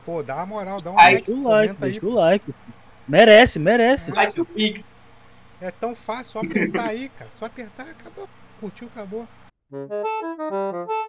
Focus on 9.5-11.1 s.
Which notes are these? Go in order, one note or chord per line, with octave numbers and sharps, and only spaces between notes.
C#3
G#3
A4
E4
D#4
G3
F3
A4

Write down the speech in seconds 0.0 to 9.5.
Pô, dá uma moral, dá um Aí, like, Deixa o like, comenta aí. deixa o like. Merece, merece. Like o Pix. É tão fácil, só apertar aí, cara. Só apertar, acabou. Curtiu, acabou.